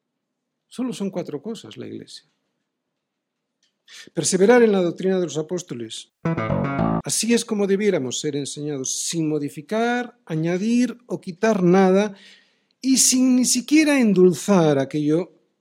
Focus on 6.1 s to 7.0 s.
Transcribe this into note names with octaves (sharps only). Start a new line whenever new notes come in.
E3
A2
F#1
C#3
A1